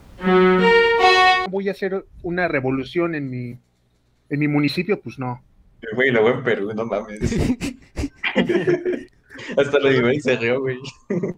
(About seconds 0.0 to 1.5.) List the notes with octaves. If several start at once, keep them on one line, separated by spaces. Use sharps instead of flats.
F#3
A#4
F#4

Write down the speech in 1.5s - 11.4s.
voy a hacer una revolución en mi, en mi municipio, pues no. Güey, lo en Perú, no mames. Hasta lo y se rió, güey.